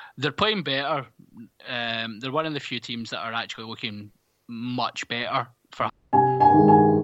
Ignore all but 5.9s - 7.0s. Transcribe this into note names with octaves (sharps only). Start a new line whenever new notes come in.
C3 G#5
G#5
D#3 G#3
G#5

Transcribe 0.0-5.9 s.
They're playing better. Um, they're one of the few teams that are actually looking much better for hmm.